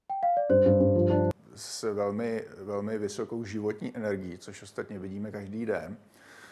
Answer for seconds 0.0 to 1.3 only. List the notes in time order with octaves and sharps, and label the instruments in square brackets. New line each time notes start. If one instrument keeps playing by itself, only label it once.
[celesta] G5
F5
D5
[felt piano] G2 [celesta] C5
[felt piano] G2
G2
F3
D4